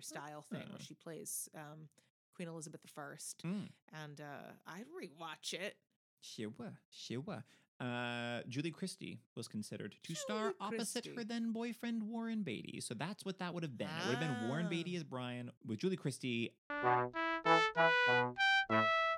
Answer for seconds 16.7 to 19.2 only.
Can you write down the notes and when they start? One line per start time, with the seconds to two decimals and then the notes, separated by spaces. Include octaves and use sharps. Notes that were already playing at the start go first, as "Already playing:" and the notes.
Already playing: D4
16.84 B2
17.15 E4
17.45 E3 A4
17.77 E3 B4
18.08 B2
18.39 G5
18.70 A2 E5